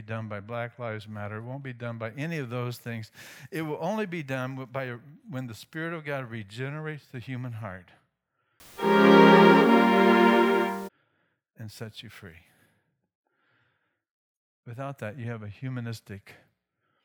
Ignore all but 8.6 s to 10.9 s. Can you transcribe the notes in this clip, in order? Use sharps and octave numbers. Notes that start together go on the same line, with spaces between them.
F3 G#3 C#4 G4 A#4
G3 A#3 F4 A#4